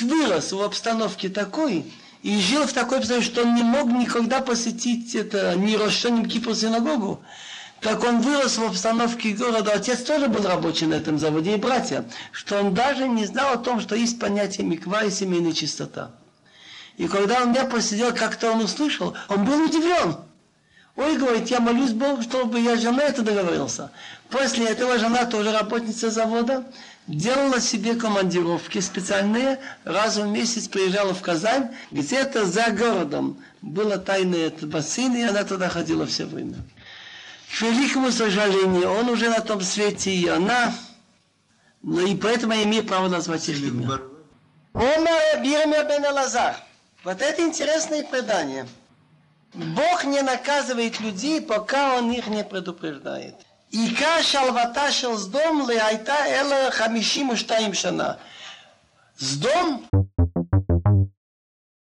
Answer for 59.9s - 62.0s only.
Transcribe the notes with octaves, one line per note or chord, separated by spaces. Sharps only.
G2
F2
F2
G2
F2
G#2
G2